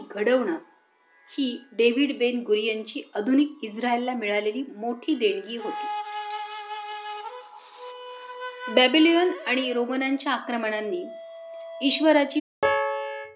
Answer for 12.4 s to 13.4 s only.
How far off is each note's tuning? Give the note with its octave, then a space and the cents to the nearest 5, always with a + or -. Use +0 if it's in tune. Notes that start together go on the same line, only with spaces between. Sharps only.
A4 -35 C#5 +0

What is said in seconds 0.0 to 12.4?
घडवणं ही डेव्हिड बेन गुरियनची आधुनिक इस्रायलला मिळालेली मोठी देणगी होती. बॅबिलियन आणि रोमनांच्या आक्रमणांनी ईश्वराची